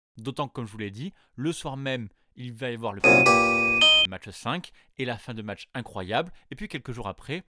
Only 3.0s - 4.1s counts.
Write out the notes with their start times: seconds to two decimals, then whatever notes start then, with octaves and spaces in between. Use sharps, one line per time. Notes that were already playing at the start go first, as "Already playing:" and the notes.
3.04 C2 F#2 A#2 D#7
3.26 A#2 G4 B4
3.81 D#4 G7